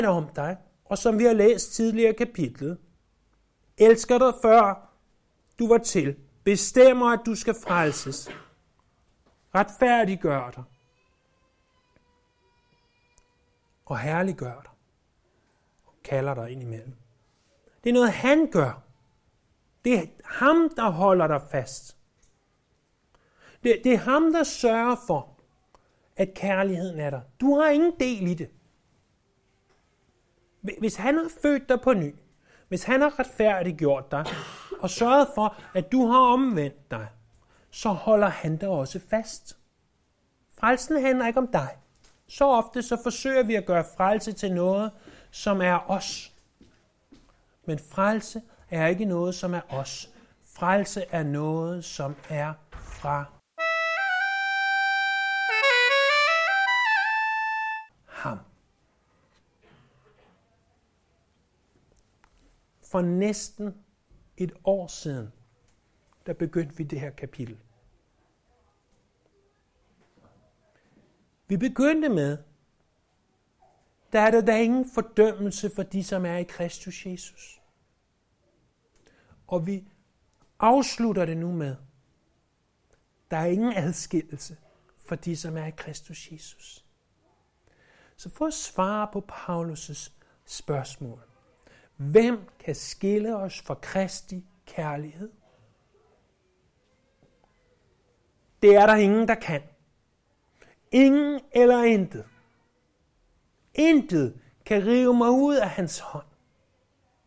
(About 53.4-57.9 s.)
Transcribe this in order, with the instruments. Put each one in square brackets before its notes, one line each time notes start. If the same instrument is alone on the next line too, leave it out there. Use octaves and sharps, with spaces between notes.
[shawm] E5
G5
F#5
G5
A4
C#5
B4
C#5
D5
E5
G5
B5
A5
G5
A5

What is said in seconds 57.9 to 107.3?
ham. For næsten et år siden, der begyndte vi det her kapitel. Vi begyndte med, der er der, da ingen fordømmelse for de, som er i Kristus Jesus. Og vi afslutter det nu med, der er ingen adskillelse for de, som er i Kristus Jesus. Så for at svare på Paulus' spørgsmål. Hvem kan skille os fra Kristi kærlighed? Det er der ingen, der kan. Ingen eller intet. Intet kan rive mig ud af hans hånd.